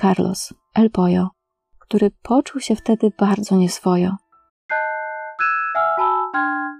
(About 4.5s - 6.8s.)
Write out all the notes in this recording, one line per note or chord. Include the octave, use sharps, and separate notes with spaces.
D#5 A5 F#6 G6 C7
E6 F#6 G#6 D#7 E7
E5 F#5 G#5 E6 F6
F#4 G#5 A5 B5 E6
D4 G5 C6 F6 G#6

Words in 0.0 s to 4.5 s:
Carlos, El Pollo, który poczuł się wtedy bardzo nieswojo.